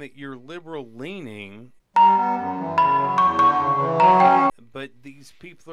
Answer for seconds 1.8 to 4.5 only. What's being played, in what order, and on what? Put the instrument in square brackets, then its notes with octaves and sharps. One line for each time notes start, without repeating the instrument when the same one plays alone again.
[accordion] G3 [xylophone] A#5
[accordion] B3
F#2
E3
[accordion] C#3 [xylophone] B5
[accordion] F#3
[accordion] E2 [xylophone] C#6
[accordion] D3 [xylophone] C#6
[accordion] C#3
E3
[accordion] F#3 [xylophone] A#5
[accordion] C#4 [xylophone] G5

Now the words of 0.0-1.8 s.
that you're liberal leaning,